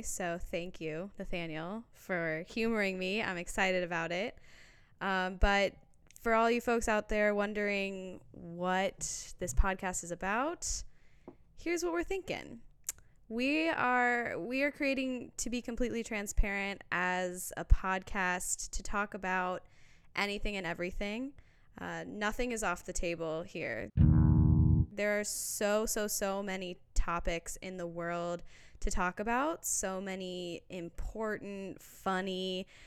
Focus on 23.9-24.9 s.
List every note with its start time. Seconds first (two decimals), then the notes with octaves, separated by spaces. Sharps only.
23.97 F1 A#1 D#2